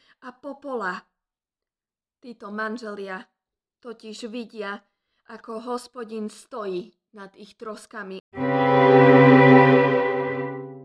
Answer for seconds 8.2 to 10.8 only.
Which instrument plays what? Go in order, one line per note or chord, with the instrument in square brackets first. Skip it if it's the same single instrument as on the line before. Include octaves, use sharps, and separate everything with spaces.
[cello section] C#3 C4 G4 B4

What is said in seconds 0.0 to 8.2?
a popola. Títo manželia totiž vidia, ako hospodin stojí nad ich troskami